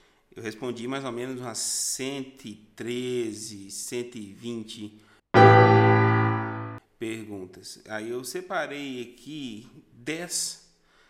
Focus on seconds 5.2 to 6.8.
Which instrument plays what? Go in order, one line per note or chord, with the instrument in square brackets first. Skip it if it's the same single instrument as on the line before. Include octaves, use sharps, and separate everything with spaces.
[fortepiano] A1 A2 G4 B4 G5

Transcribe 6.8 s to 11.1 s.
perguntas. Aí eu separei aqui 10